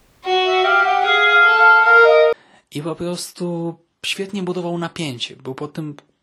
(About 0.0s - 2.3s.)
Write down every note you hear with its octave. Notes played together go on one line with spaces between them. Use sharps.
F#4
E5
G4 F5
F#5
G#4 F5
F5
A4
F5
A#4 F5
D#5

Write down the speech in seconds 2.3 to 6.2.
i po prostu świetnie budował napięcie. Był pod tym